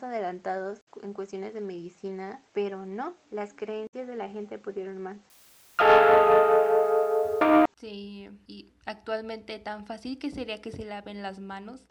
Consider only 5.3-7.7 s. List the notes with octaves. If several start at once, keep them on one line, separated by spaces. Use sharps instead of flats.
G#4 A4 D#5 F5 D#6 F6
D#4 F5 D6